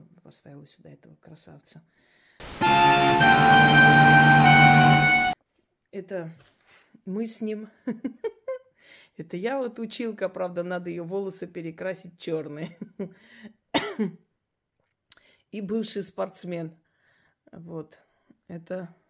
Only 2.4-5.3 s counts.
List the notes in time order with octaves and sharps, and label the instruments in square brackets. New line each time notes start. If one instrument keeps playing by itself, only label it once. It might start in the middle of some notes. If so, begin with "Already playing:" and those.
[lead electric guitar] C#3 F4 [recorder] A5
[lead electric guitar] D#2 D3 [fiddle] G5 [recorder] G6
[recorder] F#5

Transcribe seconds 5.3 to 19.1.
Это мы с ним. Это я вот училка, правда, надо ее волосы перекрасить черные. И бывший спортсмен. Вот. Это